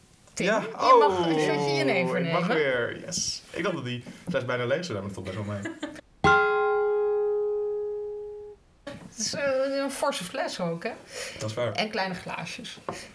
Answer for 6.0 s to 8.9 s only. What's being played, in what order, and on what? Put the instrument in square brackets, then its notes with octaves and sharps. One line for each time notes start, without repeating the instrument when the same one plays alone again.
[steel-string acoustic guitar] G#4 [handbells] G5 C6 F6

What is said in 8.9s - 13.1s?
Het is eh, een forse fles ook, hè? Dat is waar. En kleine glaasjes.